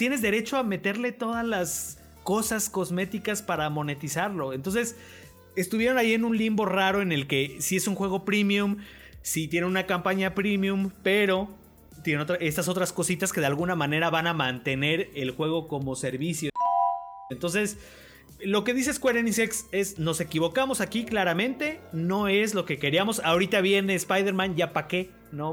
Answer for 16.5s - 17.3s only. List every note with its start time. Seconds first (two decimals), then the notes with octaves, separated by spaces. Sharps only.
16.55 B5
16.60 F5
16.65 G5